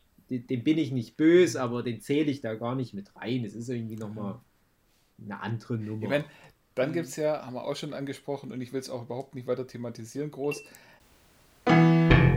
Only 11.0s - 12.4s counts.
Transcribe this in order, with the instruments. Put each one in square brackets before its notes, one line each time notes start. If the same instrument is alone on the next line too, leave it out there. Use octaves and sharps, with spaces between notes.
[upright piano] E3 B3
[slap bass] F1 G#2 B2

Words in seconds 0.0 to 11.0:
den, bin ich nicht böse, aber den zähle ich da gar nicht mit rein. Es ist irgendwie nochmal eine andere Nummer. Ich mein, dann gibt es ja, haben wir auch schon angesprochen und ich will es auch überhaupt nicht weiter thematisieren, groß,